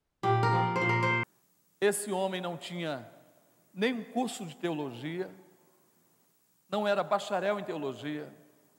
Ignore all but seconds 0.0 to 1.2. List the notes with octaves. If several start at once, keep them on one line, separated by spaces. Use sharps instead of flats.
A#2 G4
A#4
F3 C4
C5
A#2
A#4
C5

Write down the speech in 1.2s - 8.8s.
Esse homem não tinha nenhum curso de teologia, não era bacharel em teologia,